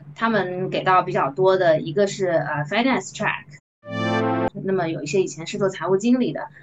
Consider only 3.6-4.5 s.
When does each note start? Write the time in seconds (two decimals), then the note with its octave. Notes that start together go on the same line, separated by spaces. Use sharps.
3.85 A2 F3 A3 C4 D5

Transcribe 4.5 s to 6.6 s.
那么有一些以前是做财务经理的，